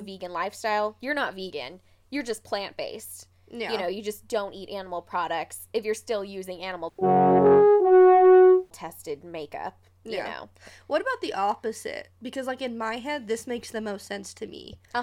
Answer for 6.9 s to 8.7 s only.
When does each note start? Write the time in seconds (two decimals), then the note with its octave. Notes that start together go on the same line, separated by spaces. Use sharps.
7.00 F#2 C#3 F#3 F#4
7.41 G#4
7.81 F#4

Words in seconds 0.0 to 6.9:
vegan lifestyle, you're not vegan. You're just plant-based. Yeah. You know, you just don't eat animal products if you're still using animal